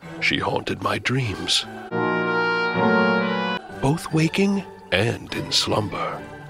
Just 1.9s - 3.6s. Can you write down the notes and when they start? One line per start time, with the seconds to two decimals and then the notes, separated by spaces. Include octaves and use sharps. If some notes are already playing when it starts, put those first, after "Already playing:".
Already playing: A#2 F3 A#3 D#4 F#4 A#4
2.25 A#4
2.74 A#2 F#3 A3 A#4
3.22 B4